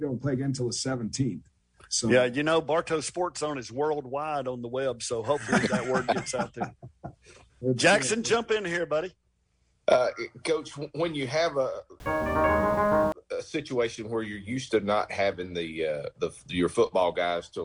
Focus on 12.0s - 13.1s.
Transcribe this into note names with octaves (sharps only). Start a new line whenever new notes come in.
D#3 C#5
D#2 D5
D#3
G#3 C#5
G#3
G#3
D#3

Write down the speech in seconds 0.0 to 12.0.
don't play again until the 17th. So yeah, you know, Bartow Sports Zone is worldwide on the web, so hopefully that word gets out there. Jackson, jump in here, buddy. Uh, Coach, when you have a,